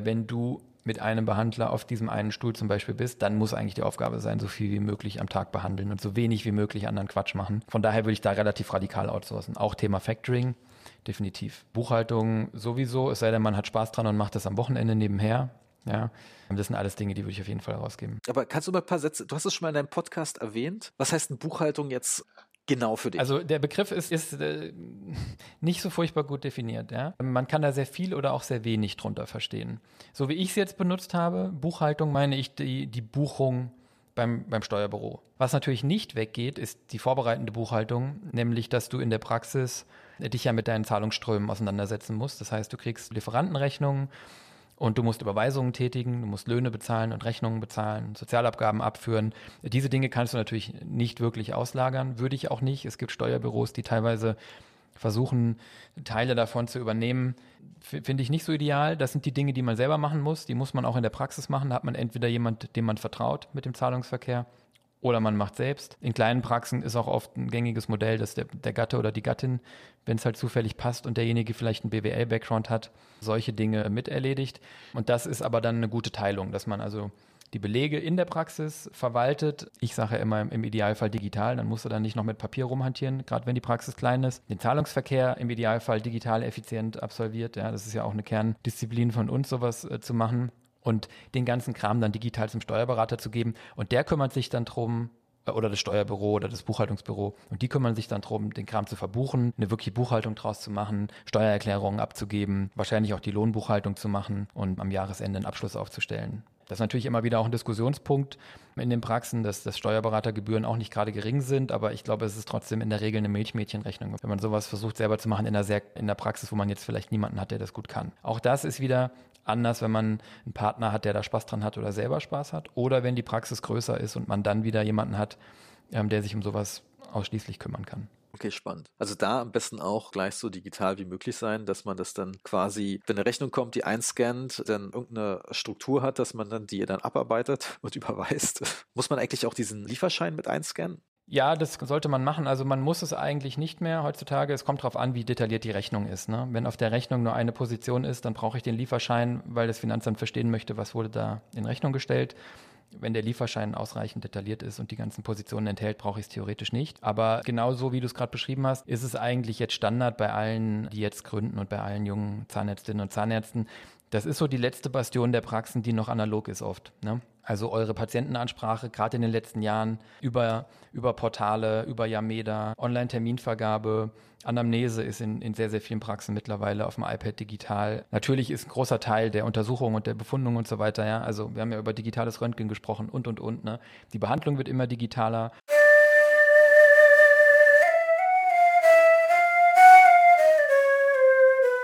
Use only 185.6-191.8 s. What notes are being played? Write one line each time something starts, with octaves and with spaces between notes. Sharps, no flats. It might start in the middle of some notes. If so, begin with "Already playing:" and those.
D5
F5
E5
F#5
F5
E5
F5
F#5
F5
D#5
D5
C#5
C5
B4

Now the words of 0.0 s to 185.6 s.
wenn du mit einem Behandler auf diesem einen Stuhl zum Beispiel bist, dann muss eigentlich die Aufgabe sein, so viel wie möglich am Tag behandeln und so wenig wie möglich anderen Quatsch machen. Von daher würde ich da relativ radikal outsourcen. Auch Thema Factoring, definitiv. Buchhaltung sowieso, es sei denn, man hat Spaß dran und macht das am Wochenende nebenher. Ja, das sind alles Dinge, die würde ich auf jeden Fall rausgeben. Aber kannst du mal ein paar Sätze, du hast es schon mal in deinem Podcast erwähnt. Was heißt denn Buchhaltung jetzt genau für dich? Also der Begriff ist, ist äh, nicht so furchtbar gut definiert. Ja? Man kann da sehr viel oder auch sehr wenig drunter verstehen. So wie ich es jetzt benutzt habe, Buchhaltung meine ich die, die Buchung beim, beim Steuerbüro. Was natürlich nicht weggeht, ist die vorbereitende Buchhaltung, nämlich dass du in der Praxis dich ja mit deinen Zahlungsströmen auseinandersetzen musst. Das heißt, du kriegst Lieferantenrechnungen, und du musst Überweisungen tätigen, du musst Löhne bezahlen und Rechnungen bezahlen, Sozialabgaben abführen. Diese Dinge kannst du natürlich nicht wirklich auslagern, würde ich auch nicht. Es gibt Steuerbüros, die teilweise versuchen, Teile davon zu übernehmen. Finde ich nicht so ideal. Das sind die Dinge, die man selber machen muss. Die muss man auch in der Praxis machen. Da hat man entweder jemand, dem man vertraut mit dem Zahlungsverkehr oder man macht selbst. In kleinen Praxen ist auch oft ein gängiges Modell, dass der, der Gatte oder die Gattin, wenn es halt zufällig passt und derjenige vielleicht einen BWL-Background hat, solche Dinge miterledigt. Und das ist aber dann eine gute Teilung, dass man also die Belege in der Praxis verwaltet. Ich sage ja immer im Idealfall digital, dann musst du dann nicht noch mit Papier rumhantieren, gerade wenn die Praxis klein ist. Den Zahlungsverkehr im Idealfall digital effizient absolviert. Ja, das ist ja auch eine Kerndisziplin von uns, sowas äh, zu machen und den ganzen Kram dann digital zum Steuerberater zu geben. Und der kümmert sich dann drum, äh, oder das Steuerbüro oder das Buchhaltungsbüro. Und die kümmern sich dann drum, den Kram zu verbuchen, eine wirkliche Buchhaltung draus zu machen, Steuererklärungen abzugeben, wahrscheinlich auch die Lohnbuchhaltung zu machen und am Jahresende einen Abschluss aufzustellen. Das ist natürlich immer wieder auch ein Diskussionspunkt in den Praxen, dass, dass Steuerberatergebühren auch nicht gerade gering sind, aber ich glaube, es ist trotzdem in der Regel eine Milchmädchenrechnung, wenn man sowas versucht selber zu machen in der, sehr, in der Praxis, wo man jetzt vielleicht niemanden hat, der das gut kann. Auch das ist wieder anders, wenn man einen Partner hat, der da Spaß dran hat oder selber Spaß hat, oder wenn die Praxis größer ist und man dann wieder jemanden hat, ähm, der sich um sowas ausschließlich kümmern kann. Okay, spannend. Also da am besten auch gleich so digital wie möglich sein, dass man das dann quasi, wenn eine Rechnung kommt, die einscannt, dann irgendeine Struktur hat, dass man dann die dann abarbeitet und überweist. Muss man eigentlich auch diesen Lieferschein mit einscannen? Ja, das sollte man machen. Also man muss es eigentlich nicht mehr heutzutage. Es kommt darauf an, wie detailliert die Rechnung ist. Ne? Wenn auf der Rechnung nur eine Position ist, dann brauche ich den Lieferschein, weil das Finanzamt verstehen möchte, was wurde da in Rechnung gestellt. Wenn der Lieferschein ausreichend detailliert ist und die ganzen Positionen enthält, brauche ich es theoretisch nicht. Aber genauso wie du es gerade beschrieben hast, ist es eigentlich jetzt Standard bei allen, die jetzt gründen und bei allen jungen Zahnärztinnen und Zahnärzten. Das ist so die letzte Bastion der Praxen, die noch analog ist oft. Ne? Also eure Patientenansprache, gerade in den letzten Jahren, über, über Portale, über Yameda, Online-Terminvergabe, Anamnese ist in, in sehr, sehr vielen Praxen mittlerweile auf dem iPad digital. Natürlich ist ein großer Teil der Untersuchung und der Befundung und so weiter, ja. Also wir haben ja über digitales Röntgen gesprochen und, und, und, ne. Die Behandlung wird immer digitaler.